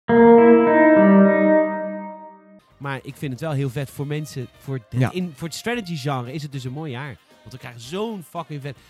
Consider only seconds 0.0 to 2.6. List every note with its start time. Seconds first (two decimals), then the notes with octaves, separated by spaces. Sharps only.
0.09 A#3
0.38 E4
0.67 D#4
0.97 G3
1.25 D#4